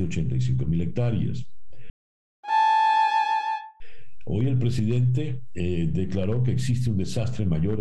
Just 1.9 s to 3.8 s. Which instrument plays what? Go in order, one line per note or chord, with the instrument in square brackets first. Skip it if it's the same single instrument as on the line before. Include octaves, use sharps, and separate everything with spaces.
[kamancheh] G#5 A5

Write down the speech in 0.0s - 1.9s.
85 mil hectáreas.